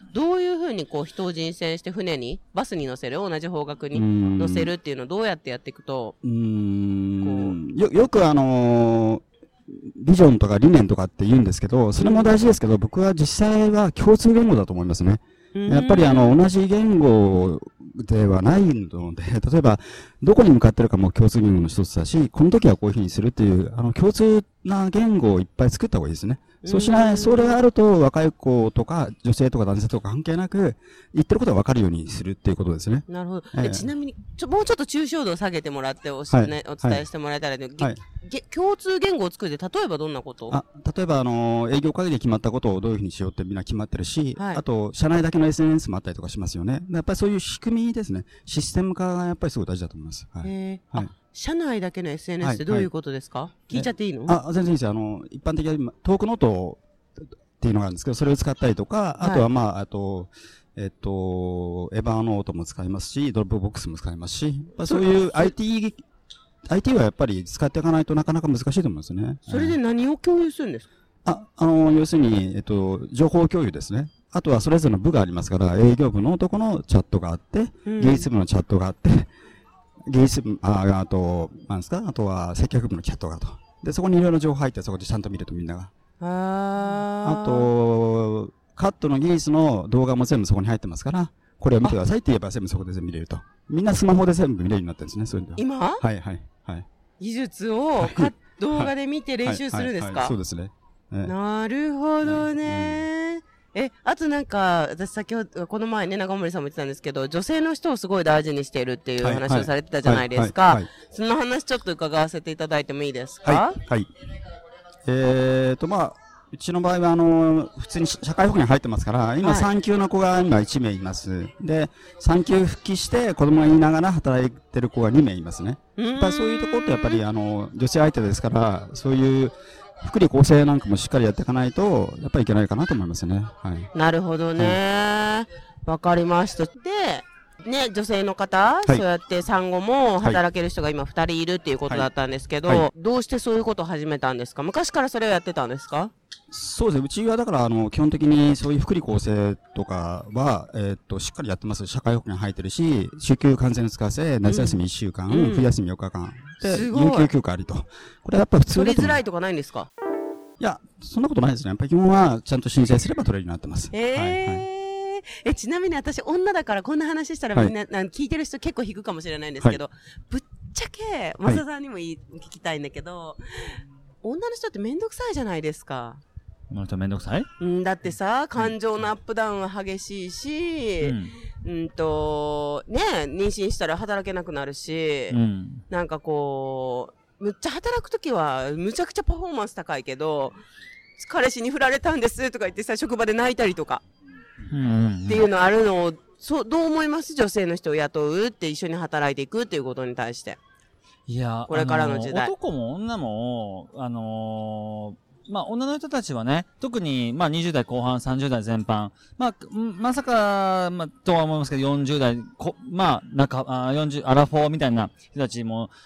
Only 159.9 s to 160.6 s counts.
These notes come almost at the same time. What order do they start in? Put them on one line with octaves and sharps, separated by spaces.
A#4 G4 E4 D4 A4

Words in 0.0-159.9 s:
どういうふうにこう、人を人選して船に、バスに乗せる、同じ方角にに乗せるっていうのをどうやってやっていくと、うーん。よ、よくあのービジョンとか理念とかって言うんですけど、それも大事ですけど、僕は実際は共通言語だと思いますね。やっぱりあの、同じ言語ではないので、 例えば、どこに向かってるかも共通言語の一つだし、この時はこういうふうにするっていう、あの、共通な言語をいっぱい作った方がいいですね。そうしない、それがあると、若い子とか、女性とか男性とか関係なく、言ってることが分かるようにするっていうことですね。なるほど。えええちなみに、ちょ、もうちょっと抽象度を下げてもらっておお伝えしてもらえたら、ねげはいげ共通言語を作るって、例えばどんなこと？あ、例えば、あの、営業会議で決まったことをどういうふうにしようってみんな決まってるし、はいあと、社内だけの SNS もあったりとかしますよね。やっぱりそういう仕組みですね。システム化がやっぱりすごい大事だと思います。はい。へえはいあ、社内だけの SNS ってどういうことですか、聞いちゃっていいの？あ、全然いいですよ。あの、一般的に今 Talknote っていうのがあるんですけど、それを使ったりとか、あとはまあ、あと、えっと、 Evernote も使いますし、 Dropbox も使いますし、まあ、そういう IT、IT はやっぱり使っていかないとなかなか難しいと思いますね。それではい。何を共有するんですか？あ、あの、要するに、えっと、情報共有ですね。あとはそれぞれの部がありますから、営業部のとこのチャットがあって、うん。技術部のチャットがあって、技術部、あ、あと、なんですか？あとは接客部のチャットがあると。で、そこにいろいろ情報入って、そこでちゃんと見るとみんなが。ああと、カットの技術の動画も全部そこに入ってますから、これを見てくださいって言えば全部そこで全部見れると。みんなスマホで全部見れるようになってるんですね、そういう。今？はいはいはい。技術をか動画で見て練習するんですはいはいはかいそうですね。ええなるほどね。え、あとなんか、私先ほど、この前ね、長森さんも言ってたんですけど、女性の人をすごい大事にしているっていうはい話をされてたじゃないですはいか。その話ちょっと伺わせていただいてもいいですか？はい。はい。えーと、まあ、うちの場合は、あの、普通に社会保険入ってますから、今はい産休の子が今1名います。で、産休復帰して子供がいながら働いてる子が2名いますね。ややっぱりそういうところってやっぱり、あの、女性相手ですから、そういう福利厚生なんかもしっかりやっていかないと、やっぱりいけないかなと思いますね。はい。なるほどね。わかりました。で、ね、女性の方、いそうやって産後も働ける人が今二人いるっていうことだったんですけど、はいはいどうしてそういうことを始めたんですか？昔からそれをやってたんですか？そうですね。うちはだから、あの、基本的にそういう福利厚生とかは、えーっと、しっかりやってます。社会保険入ってるし、週休完全使わせ、夏休み1週間、うん冬休み4日間。で、有給休暇ありと。これやっぱ普通取りづらいとかないんですか？